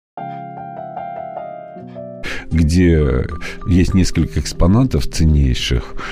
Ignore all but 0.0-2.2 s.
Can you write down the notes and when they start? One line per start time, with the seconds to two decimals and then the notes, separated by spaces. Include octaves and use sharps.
0.17 C#3 F3 G#3 F5 G5
0.57 F5 G5
0.77 E5 F#5
0.96 F5 G5
1.16 E5 F#5
1.36 D#5 F5
1.75 B2 F#3
1.95 D5 E5